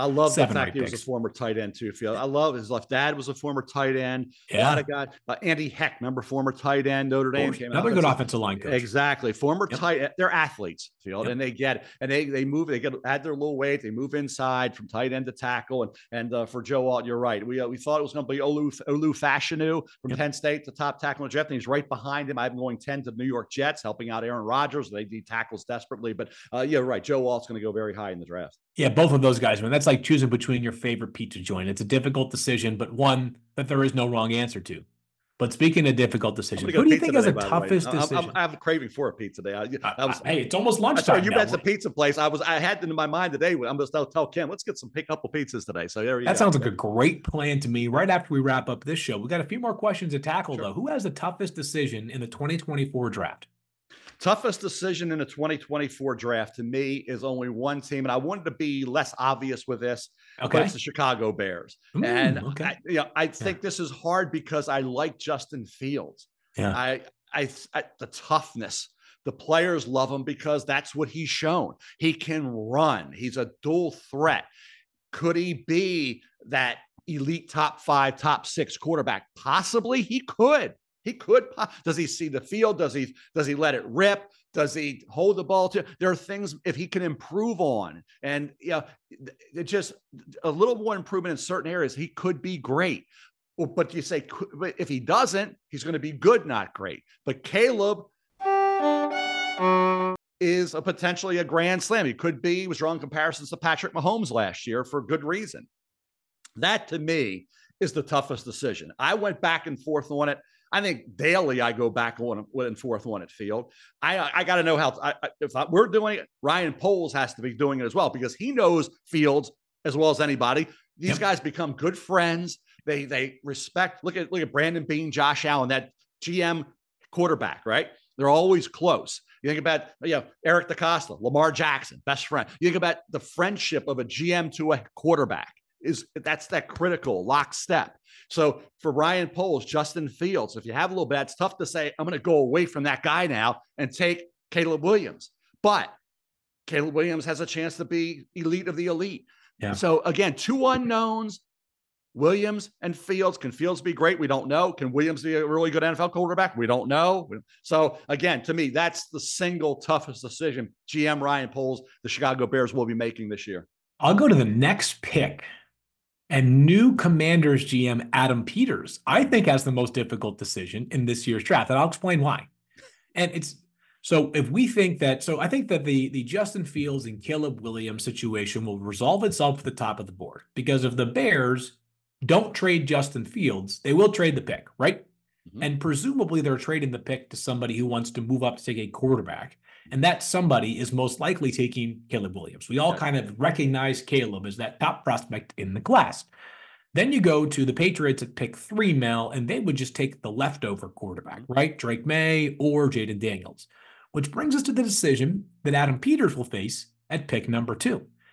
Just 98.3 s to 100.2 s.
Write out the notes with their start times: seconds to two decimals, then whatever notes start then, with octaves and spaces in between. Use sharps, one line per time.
98.42 G4
98.82 D4
99.13 F#5
99.61 F#3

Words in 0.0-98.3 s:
I love the fact he was a former tight end too. Phil, I love his left dad was a former tight end. Yeah. A lot of guys. Uh, Andy Heck, remember former tight end Notre Dame. Came Another good offensive line coach. Exactly, former yep. tight. They're athletes, Field, yep. and they get and they they move. They get add their little weight. They move inside from tight end to tackle. And and uh, for Joe Alt, you're right. We uh, we thought it was going to be Olu Olu Fashanu from yep. Penn State, the top tackle in the and he's right behind him. I'm going ten to New York Jets, helping out Aaron Rodgers. They need tackles desperately, but uh, Uh, yeah, right. Joe Alt going to go very high in the draft. Yeah, both of those guys, man. That's like choosing between your favorite pizza joint. It's a difficult decision, but one that there is no wrong answer to. But speaking of difficult decisions, who do you think is the toughest decision? I'm, I'm, I have a craving for a pizza today. I, uh, I was, hey, it's almost lunchtime. you bet the pizza place. I was I had it in my mind today. I'm going to tell Ken, let's get some pick couple pizzas today. So there you that go. sounds like a great plan to me. Right after we wrap up this show, we got a few more questions to tackle sure. though. Who has the toughest decision in the 2024 draft? Toughest decision in the 2024 draft to me is only one team, and I wanted to be less obvious with this. Okay, but it's the Chicago Bears, mm, and okay. I, you know, I think yeah. this is hard because I like Justin Fields. Yeah, I, I, I, the toughness. The players love him because that's what he's shown. He can run. He's a dual threat. Could he be that elite top five, top six quarterback? Possibly he could. He could. Does he see the field? Does he does he let it rip? Does he hold the ball to? There are things if he can improve on, and yeah, it just a little more improvement in certain areas. He could be great. But you say if he doesn't, he's going to be good, not great. But Caleb